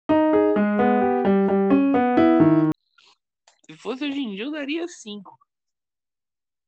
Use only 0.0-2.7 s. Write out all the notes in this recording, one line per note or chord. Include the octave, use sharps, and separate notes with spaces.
D#4
G#4
G#3
B3
G4
G3
G3
C#4
B3
E4
D#3